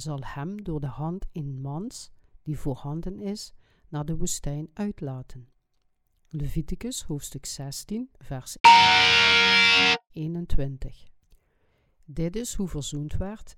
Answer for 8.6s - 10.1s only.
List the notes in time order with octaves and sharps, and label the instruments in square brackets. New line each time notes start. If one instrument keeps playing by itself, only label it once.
[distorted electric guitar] A#4 F#5 [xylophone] A#5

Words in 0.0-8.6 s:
zal hem door de hand in mans, die voorhanden is, naar de woestijn uitlaten. Leviticus hoofdstuk 16, vers